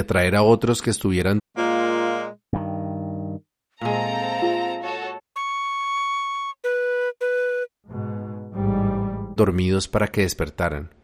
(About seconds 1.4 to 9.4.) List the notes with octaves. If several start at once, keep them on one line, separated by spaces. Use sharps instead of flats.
A#2 G#3 A#3 F4
G2 D#3
A#2 G#3 C4 A4 F5 A#5
F4 G#4
F#4 A4 C#5
C#6
B4
B4
G#2 B2
A1 G#2 G3